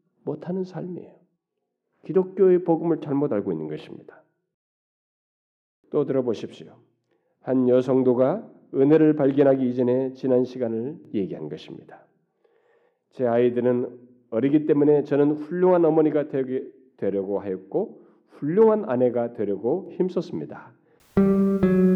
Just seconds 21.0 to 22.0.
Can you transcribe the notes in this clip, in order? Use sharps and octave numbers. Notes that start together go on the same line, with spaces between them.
G3
F#3